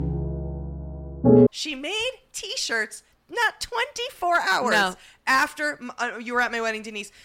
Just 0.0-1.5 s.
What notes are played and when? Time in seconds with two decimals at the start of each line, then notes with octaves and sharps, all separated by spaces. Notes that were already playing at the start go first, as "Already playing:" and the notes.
Already playing: C#2 C#3 E3
1.24 B2 A3 C#4 G#4